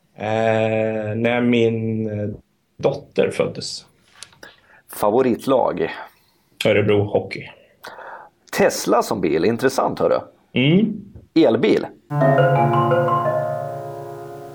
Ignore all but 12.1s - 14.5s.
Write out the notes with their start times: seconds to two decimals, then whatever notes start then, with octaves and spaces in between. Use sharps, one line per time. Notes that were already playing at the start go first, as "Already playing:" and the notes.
Already playing: D3
12.21 C#3 E5
12.38 C5
12.55 A#2 G#5
12.73 C6
12.91 C5
13.08 C6
13.25 D#5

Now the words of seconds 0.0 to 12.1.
Eh, när min eh, dotter föddes. Favoritlag? Örebro Hockey. Tesla som bil, intressant hörru. Mm. Elbil?